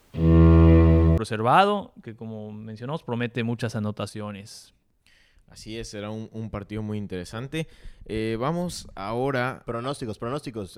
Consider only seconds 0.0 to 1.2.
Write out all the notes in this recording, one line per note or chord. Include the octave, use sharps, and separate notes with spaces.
E2